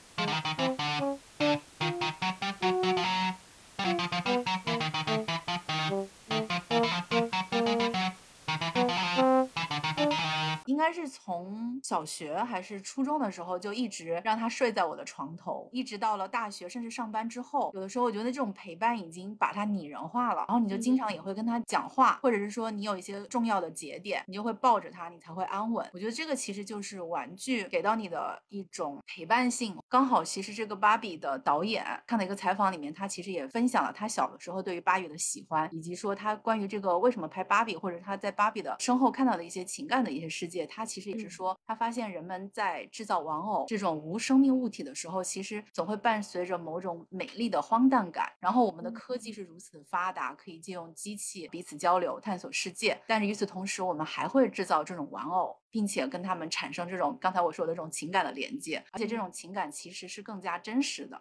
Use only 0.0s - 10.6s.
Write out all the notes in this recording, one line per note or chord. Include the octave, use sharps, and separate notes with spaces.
F3 G#3
D3
D#3
D#3
E3 C4
D3
C#4
D3 D4
D#3 F4
D#3
F#3
G3
F#3 F#4
F#3
F3
F#3
G3
F#3 F4
F3
F3
G3 B3
F#3
E3 A#3
D#3
D#3
D#3 A3
E3
F3
D#3
G3
D#3 A3
F3
E3 A#3
E3
F3
F3 A#3
F#3
G3 A#3
G#3
G3
F#3
D#3
E3
F#3 B3
F3
F#3
F3
C4
E3
D3
D#3
E3 D4
D#3
E3
D#3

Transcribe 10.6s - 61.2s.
应该是从小学还是初中的时候就一直让它睡在我的床头，一直到了大学甚至上班之后，有的时候我觉得这种陪伴已经把它拟人化了。然后你就经常也会跟它讲话，或者是说你有一些重要的节点，你就会抱着它，你才会安稳。我觉得这个其实就是玩具给到你的一种陪伴性。刚好其实这个芭比的导演看了一个采访里面，他其实也分享了他小的时候对于芭比的喜欢，以及说他关于这个为什么拍芭比，或者他在芭比的身后看到的一些情感的一些世界。他其实也是说，他发现人们在制造玩偶这种无生命物体的时候，其实总会伴随着某种美丽的荒诞感。然后我们的科技是如此的发达，可以借用机器彼此交流、探索世界，但是与此同时，我们还会制造这种玩偶。并且跟他们产生这种刚才我说的这种情感的连接，而且这种情感其实是更加真实的。